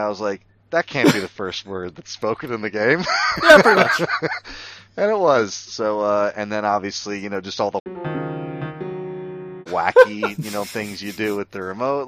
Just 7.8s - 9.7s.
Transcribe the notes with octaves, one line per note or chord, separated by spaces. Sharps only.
F#3
F3
D#3
C#3
D#3
F#3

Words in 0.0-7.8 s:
I was like, "That can't be the first word that's spoken in the game." Yeah, pretty much. and it was so. uh And then obviously, you know, just all the